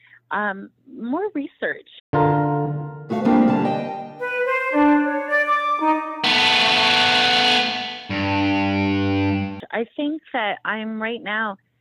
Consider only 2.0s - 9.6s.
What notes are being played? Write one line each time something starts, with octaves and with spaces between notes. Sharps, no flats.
D3 F4 A#4
G2 A3 F#4 G#4 F5
F3 G3 A3 A#3 C4 D4
D3 G3 A5
D#5 G5
B4
C5
D4
C#5
D5
D6
D#4
A3 B3
G2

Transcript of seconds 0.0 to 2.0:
um, more research.